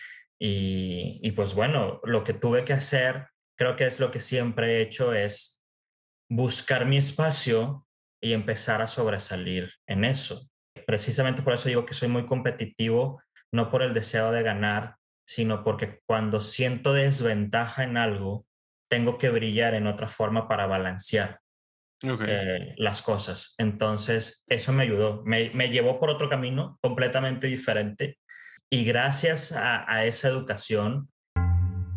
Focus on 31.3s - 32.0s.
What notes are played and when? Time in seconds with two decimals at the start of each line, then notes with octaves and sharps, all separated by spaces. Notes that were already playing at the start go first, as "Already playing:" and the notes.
31.36 F2
31.61 F#2